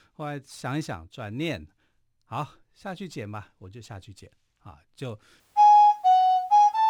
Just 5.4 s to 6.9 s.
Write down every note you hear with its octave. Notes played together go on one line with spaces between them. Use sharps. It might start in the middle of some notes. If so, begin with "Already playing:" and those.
G#5
F#5
G#5
A5